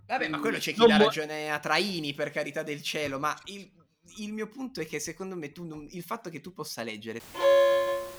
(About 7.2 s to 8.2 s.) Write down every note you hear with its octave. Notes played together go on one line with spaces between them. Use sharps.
F4 C#5